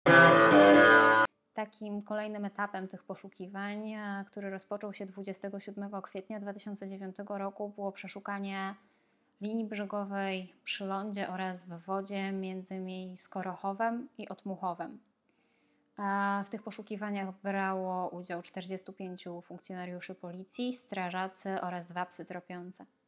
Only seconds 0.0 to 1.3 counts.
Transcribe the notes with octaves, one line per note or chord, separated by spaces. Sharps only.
C3 E3
A2
G2
A2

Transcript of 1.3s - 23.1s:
Takim kolejnym etapem tych poszukiwań, e, który rozpoczął się 27 kwietnia 2009 roku, było przeszukanie linii brzegowej przy lądzie oraz w wodzie między Skorochowem i Otmuchowem. W tych poszukiwaniach brało udział 45 funkcjonariuszy policji, strażacy oraz dwa psy tropiące.